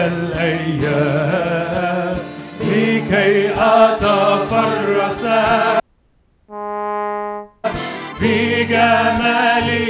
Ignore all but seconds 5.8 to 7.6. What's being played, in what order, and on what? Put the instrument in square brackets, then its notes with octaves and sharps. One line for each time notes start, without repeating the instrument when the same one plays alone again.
[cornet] G#3